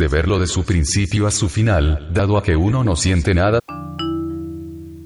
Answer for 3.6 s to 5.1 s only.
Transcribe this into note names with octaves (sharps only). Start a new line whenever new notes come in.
E2 D3 F3 D4
E2 D3 F3 E4
G2 F3